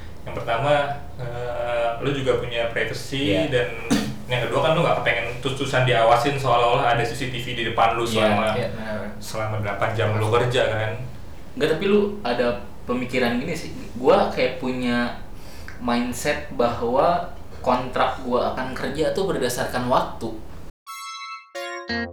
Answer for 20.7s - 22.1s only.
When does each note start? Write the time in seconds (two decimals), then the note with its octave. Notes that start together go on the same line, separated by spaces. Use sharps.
20.86 C#6 E6 C7
21.55 F4 C#5 A#6
21.89 F2 A#3